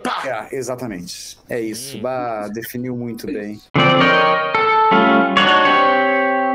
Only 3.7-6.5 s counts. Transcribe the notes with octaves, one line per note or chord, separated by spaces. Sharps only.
D3 F3 C4 D5
A#4 C#5 D#5 G5
A4
G3 A3 C#4 F4
D4 D#4 F#4 C#5
C4 G4 C#5